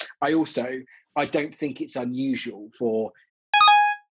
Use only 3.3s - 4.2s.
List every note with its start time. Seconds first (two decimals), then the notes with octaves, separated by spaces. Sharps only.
3.54 G#5
3.61 D#6
3.68 G#5